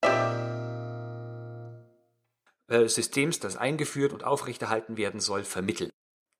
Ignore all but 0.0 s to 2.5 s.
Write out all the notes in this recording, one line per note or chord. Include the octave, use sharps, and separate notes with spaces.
A#2 C4 D#4 G4 D5 E5